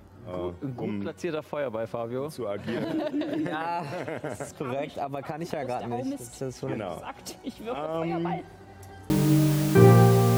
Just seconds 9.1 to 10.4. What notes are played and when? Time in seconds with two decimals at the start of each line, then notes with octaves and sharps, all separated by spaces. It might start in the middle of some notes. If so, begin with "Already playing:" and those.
Already playing: D3 G3 D#4
9.75 A#2 F3 G4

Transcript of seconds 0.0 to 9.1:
Äh, Ein gut um platzierter Feuerball, Fabio. zu agieren. Ja, das ist korrekt, aber kann ich ja gerade nicht. Das ist so Genau. Sagt, ich wirke Ähm, Feuerball.